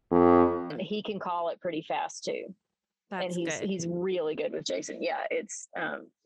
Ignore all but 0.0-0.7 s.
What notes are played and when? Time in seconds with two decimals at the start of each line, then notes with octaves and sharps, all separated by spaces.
0.11 F2